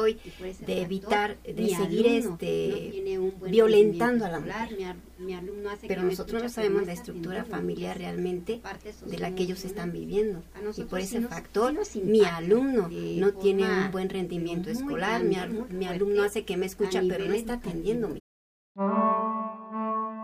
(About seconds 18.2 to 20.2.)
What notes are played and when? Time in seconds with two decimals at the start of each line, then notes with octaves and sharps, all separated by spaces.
18.78 G3
18.90 A3
19.68 A3